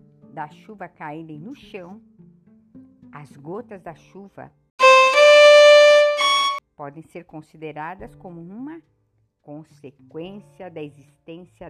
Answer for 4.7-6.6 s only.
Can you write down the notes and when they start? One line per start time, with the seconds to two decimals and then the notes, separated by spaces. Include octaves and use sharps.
4.80 C5
5.15 D5
6.18 C#6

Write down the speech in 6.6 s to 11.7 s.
podem ser consideradas como uma consequência da existência